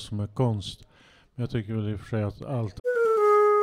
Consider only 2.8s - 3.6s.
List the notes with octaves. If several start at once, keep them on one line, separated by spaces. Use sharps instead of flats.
B4
A#4
A4
G#4